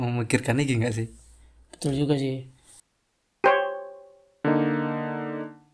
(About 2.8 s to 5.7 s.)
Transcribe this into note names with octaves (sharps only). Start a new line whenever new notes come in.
G4 C5 C#5
D3 A#3 D#4